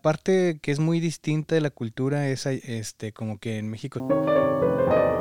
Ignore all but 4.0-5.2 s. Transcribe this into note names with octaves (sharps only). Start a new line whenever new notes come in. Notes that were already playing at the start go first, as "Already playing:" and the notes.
Already playing: C3
D#3 C#5
D5
C3 C#5
F1 B4
C5
E2 D#5
D5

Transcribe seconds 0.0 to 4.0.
parte que es muy distinta de la cultura es este como que en México